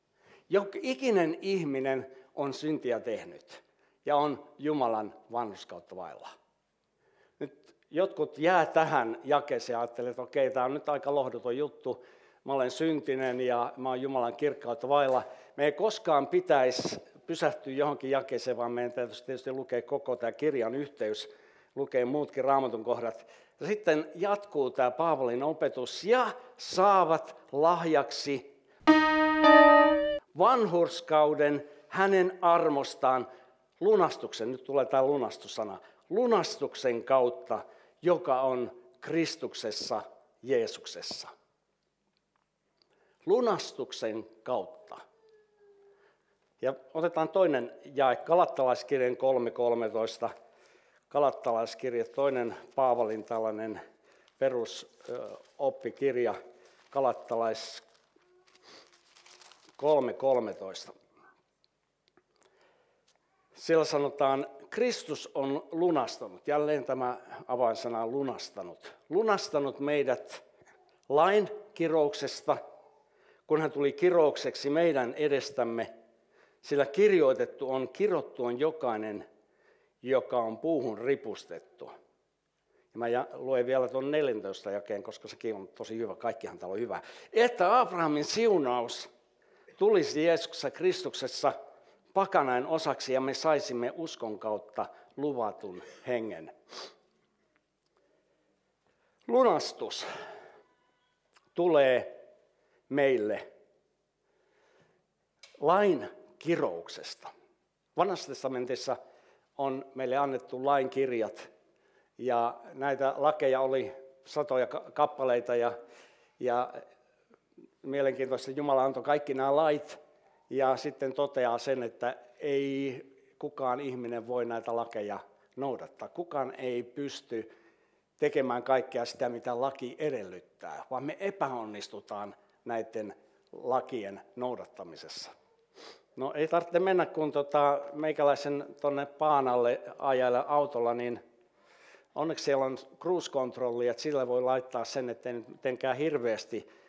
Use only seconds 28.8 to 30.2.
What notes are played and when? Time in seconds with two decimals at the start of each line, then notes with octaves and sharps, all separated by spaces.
28.87 D#4
29.44 D4 D5 D#5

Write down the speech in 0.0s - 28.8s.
Jok ikinen ihminen on syntiä tehnyt ja on Jumalan vanhuskautta vailla. Nyt jotkut jää tähän jakeeseen ja ajattelee, että okei, tämä on nyt aika lohduton juttu. Mä olen syntinen ja mä olen Jumalan kirkkautta vailla. Me ei koskaan pitäisi pysähtyä johonkin jakeeseen, vaan meidän täytyisi tietysti lukea koko tämä kirjan yhteys, lukea muutkin raamatun kohdat. Ja sitten jatkuu tämä Paavalin opetus ja saavat lahjaksi